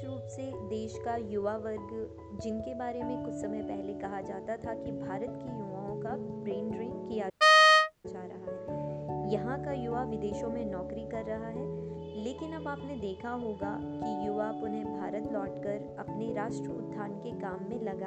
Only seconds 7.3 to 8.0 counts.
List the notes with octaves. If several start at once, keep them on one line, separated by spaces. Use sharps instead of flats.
D#5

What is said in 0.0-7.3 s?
रूप से देश का युवा वर्ग, जिनके बारे में कुछ समय पहले कहा जाता था कि भारत के युवाओं का ब्रेन ड्रेन किया